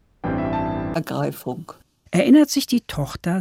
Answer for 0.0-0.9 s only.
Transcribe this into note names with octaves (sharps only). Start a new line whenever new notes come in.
A1 G2 E3 G3 C4 G5
E5
G5
A5